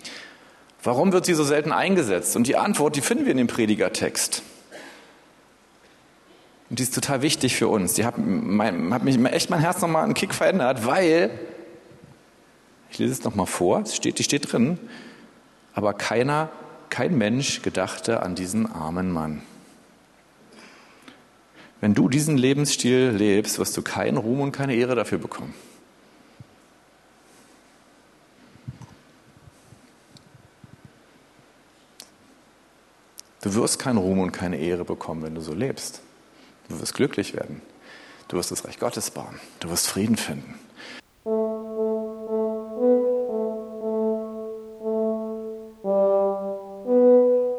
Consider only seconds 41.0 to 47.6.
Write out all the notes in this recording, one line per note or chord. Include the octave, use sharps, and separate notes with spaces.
A3
A3
A3
B3
A3
A3
A3
G3
B3